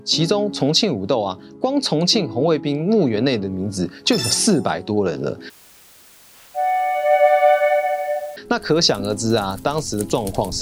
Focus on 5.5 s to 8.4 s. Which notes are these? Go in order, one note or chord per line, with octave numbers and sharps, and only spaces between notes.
D5 F#5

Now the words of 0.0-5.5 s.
其中重庆武斗啊，光重庆红卫兵墓园内的名字就有四百多人了。